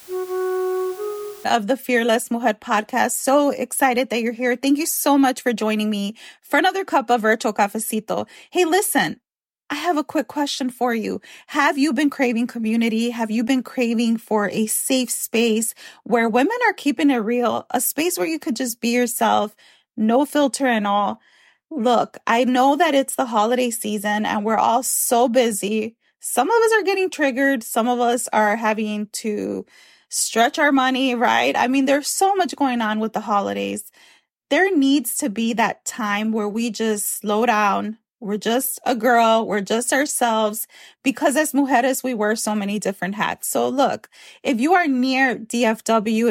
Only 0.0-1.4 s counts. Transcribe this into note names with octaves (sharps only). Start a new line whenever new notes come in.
F#4
F#4
G#4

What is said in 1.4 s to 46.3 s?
of the Fearless Mujer podcast. So excited that you're here. Thank you so much for joining me for another cup of virtual cafecito. Hey, listen, I have a quick question for you. Have you been craving community? Have you been craving for a safe space where women are keeping it real, a space where you could just be yourself, no filter and all? Look, I know that it's the holiday season and we're all so busy some of us are getting triggered. Some of us are having to stretch our money, right? I mean, there's so much going on with the holidays. There needs to be that time where we just slow down, we're just a girl. We're just ourselves because as mujeres, we wear so many different hats. So look, if you are near DFW,